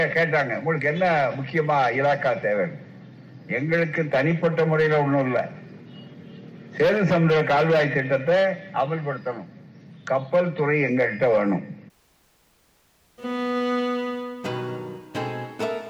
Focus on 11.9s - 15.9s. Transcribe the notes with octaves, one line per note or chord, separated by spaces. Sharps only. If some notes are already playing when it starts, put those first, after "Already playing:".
B3
G2 B2 D#3 F#3 B4
B2 G#3 C4 D#4 G#4 A4
B3 A4 A#4 D5 E5